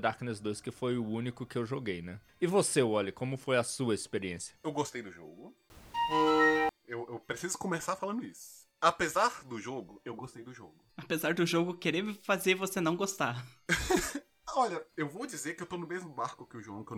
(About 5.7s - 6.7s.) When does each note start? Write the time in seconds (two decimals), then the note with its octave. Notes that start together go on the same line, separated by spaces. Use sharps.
5.94 A#5
6.10 D#3 B5
6.27 E6
6.39 A#6
6.54 G5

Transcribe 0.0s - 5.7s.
Darkness 2, que foi o único que eu joguei, né? E você, Wally, como foi a sua experiência? Eu gostei do jogo.